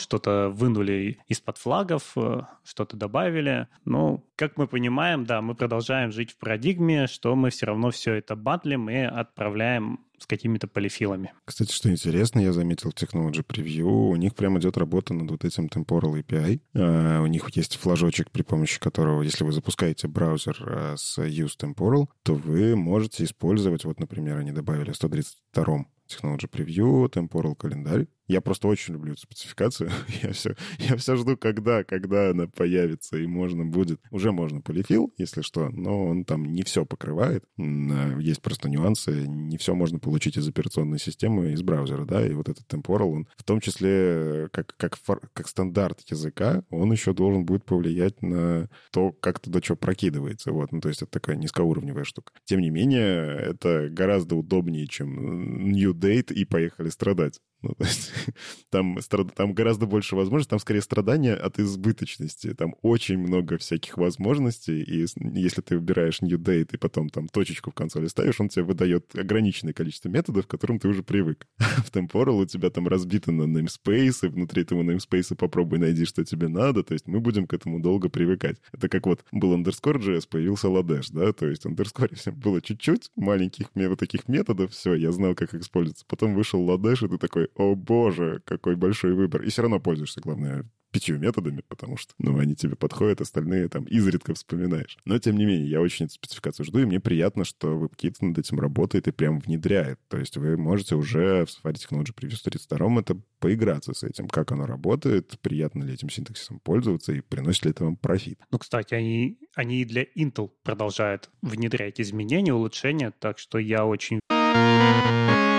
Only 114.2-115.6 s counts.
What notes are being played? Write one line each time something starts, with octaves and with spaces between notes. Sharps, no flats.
A#3 D#4
A#2 F4
B3
A#2
G#3 C#4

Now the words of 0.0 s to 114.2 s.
Что-то вынули из-под флагов, э, что-то добавили. Ну, как мы понимаем, да, мы продолжаем жить в парадигме, что мы все равно все это батлим и отправляем с какими-то полифилами. Кстати, что интересно, я заметил в Technology Preview, у них прям идет работа над вот этим Temporal API. Uh, у них есть флажочек, при помощи которого, если вы запускаете браузер uh, с Use Temporal, то вы можете использовать, вот, например, они добавили в 132 Technology Preview, Temporal календарь, я просто очень люблю эту спецификацию. я, все, я все жду, когда, когда она появится, и можно будет... Уже можно полифил, если что, но он там не все покрывает. А, есть просто нюансы. Не все можно получить из операционной системы, из браузера, да, и вот этот temporal, он в том числе как, как, как стандарт языка, он еще должен будет повлиять на то, как туда что прокидывается. Вот, ну, то есть это такая низкоуровневая штука. Тем не менее, это гораздо удобнее, чем new date и поехали страдать. Ну, то есть, там, там гораздо больше возможностей, там скорее страдания от избыточности. Там очень много всяких возможностей, и если ты выбираешь new date и потом там точечку в консоли ставишь, он тебе выдает ограниченное количество методов, к которым ты уже привык. в Temporal у тебя там разбито на namespace, и внутри этого namespace попробуй найди, что тебе надо. То есть мы будем к этому долго привыкать. Это как вот был underscore JS, появился Ladesh, да, то есть underscore было чуть-чуть маленьких вот таких методов, все, я знал, как их использоваться. Потом вышел Ladesh, и ты такой, о боже, какой большой выбор. И все равно пользуешься, главное, пятью методами, потому что, ну, они тебе подходят, остальные там изредка вспоминаешь. Но, тем не менее, я очень эту спецификацию жду, и мне приятно, что WebKit над этим работает и прям внедряет. То есть вы можете уже в Safari Technology Preview 132 это поиграться с этим, как оно работает, приятно ли этим синтаксисом пользоваться и приносит ли это вам профит. Ну, кстати, они, они и для Intel продолжают внедрять изменения, улучшения, так что я очень